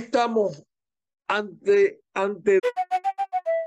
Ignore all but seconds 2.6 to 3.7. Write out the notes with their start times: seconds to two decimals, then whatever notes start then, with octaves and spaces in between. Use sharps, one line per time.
2.63 B4
2.77 F#5
2.91 F#5
3.04 G5
3.18 G5
3.32 F#5
3.46 E5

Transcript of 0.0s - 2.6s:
estamos ante, ante